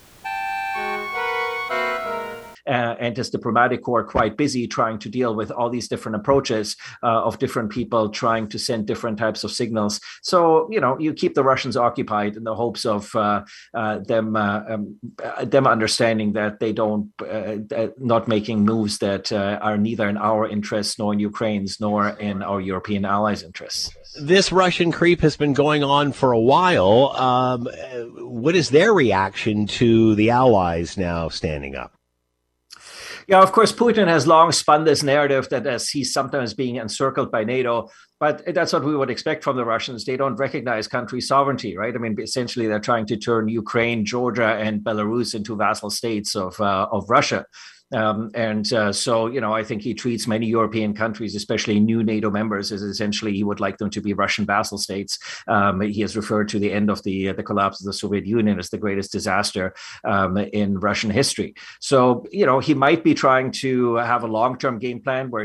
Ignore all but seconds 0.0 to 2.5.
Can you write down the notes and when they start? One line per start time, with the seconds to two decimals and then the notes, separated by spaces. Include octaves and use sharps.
0.25 G5 A5
0.75 G#3 F#4 C#6
1.14 A#4 B4 F#5
1.70 A#3 C4 F#4 B4 E5 F5 F#6
2.04 A#2 G#3 A#4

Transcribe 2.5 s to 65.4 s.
uh, and his diplomatic corps quite busy trying to deal with all these different approaches uh, of different people trying to send different types of signals. So you know you keep the Russians occupied in the hopes of uh, uh them uh, um, them understanding that they don't uh, not making moves that are neither in our interests nor in Ukraine's nor in our European allies' interests. This Russian creep has been going on for a while. Um, what is their reaction to the allies now standing up? Yeah, of course, Putin has long spun this narrative that as he's sometimes being encircled by NATO, but that's what we would expect from the Russians. They don't recognize country sovereignty, right? I mean, essentially, they're trying to turn Ukraine, Georgia, and Belarus into vassal states of uh, of Russia. Um, and uh, so, you know, I think he treats many European countries, especially new NATO members, as essentially he would like them to be Russian vassal states. Um, he has referred to the end of the uh, the collapse of the Soviet Union as the greatest disaster um, in Russian history. So, you know, he might be trying to have a long term game plan where